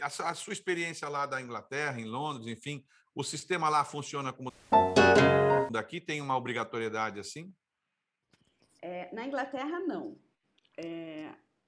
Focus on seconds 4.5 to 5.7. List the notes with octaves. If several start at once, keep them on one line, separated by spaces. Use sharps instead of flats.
F#2 E5 A5
F#2 G3 A#3 F#4 G#4
F#2 C#3 G#3
A#5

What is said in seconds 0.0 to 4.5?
A, a, sua experiência lá da Inglaterra, em Londres, enfim, o sistema lá funciona como